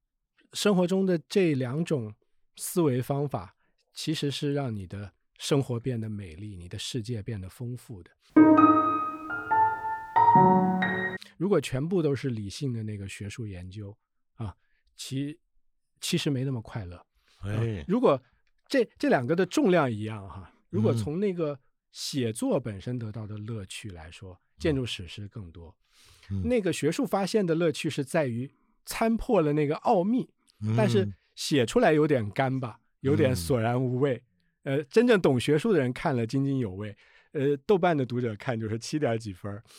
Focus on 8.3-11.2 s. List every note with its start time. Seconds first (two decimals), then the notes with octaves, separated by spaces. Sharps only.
8.36 D#4
8.57 D#6
9.30 F6
9.51 A5
10.16 A#5
10.35 F#3
10.82 A#6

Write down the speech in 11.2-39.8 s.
如果全部都是理性的那个学术研究啊，其其实没那么快乐。哎，如果这这两个的重量一样哈，如果嗯从那个写作本身得到的乐趣来说，建筑史诗更多。嗯那个学术发现的乐趣是在于参破了那个奥秘，但是嗯写出来有点干巴，有点索然无味。呃，真正懂学术的人看了津津有味。呃，豆瓣的读者看就是七点几分